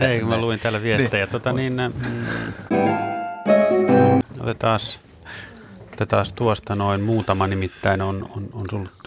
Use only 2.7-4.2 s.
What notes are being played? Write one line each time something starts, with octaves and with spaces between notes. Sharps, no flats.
D#3 G3 B3 E4
F5 A5
G#3 C#5 D#5 E5
F#4
G#2 C3 E3 G3 B3 G4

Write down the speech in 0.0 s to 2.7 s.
Ei, kun mä luin täällä viestejä. Tota, niin, mm,